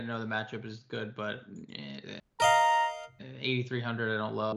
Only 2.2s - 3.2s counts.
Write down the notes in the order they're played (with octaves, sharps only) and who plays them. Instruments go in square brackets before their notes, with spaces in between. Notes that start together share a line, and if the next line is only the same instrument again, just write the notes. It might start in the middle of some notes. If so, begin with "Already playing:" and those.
[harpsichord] A#4 D#5 F5 [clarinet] A#5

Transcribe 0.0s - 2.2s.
I know the matchup is good, but eh,